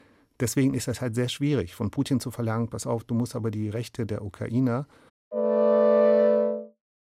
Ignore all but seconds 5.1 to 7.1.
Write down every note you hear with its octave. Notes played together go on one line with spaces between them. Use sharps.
A3 B4 D5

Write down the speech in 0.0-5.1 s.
Deswegen ist es halt sehr schwierig, von Putin zu verlangen, pass auf, du musst aber die Rechte der Ukrainer